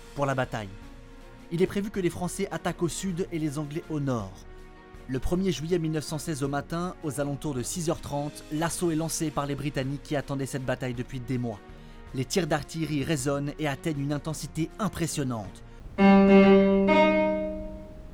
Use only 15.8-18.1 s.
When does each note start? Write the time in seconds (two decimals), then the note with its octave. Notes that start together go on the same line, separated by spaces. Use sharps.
15.98 G3
16.28 G3
16.88 D#4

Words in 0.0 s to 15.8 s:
pour la bataille. Il est prévu que les Français attaquent au sud et les Anglais au nord. Le 1er juillet 1916 au matin, aux alentours de 6h30, l'assaut est lancé par les Britanniques qui attendaient cette bataille depuis des mois. Les tirs d'artillerie résonnent et atteignent une intensité impressionnante.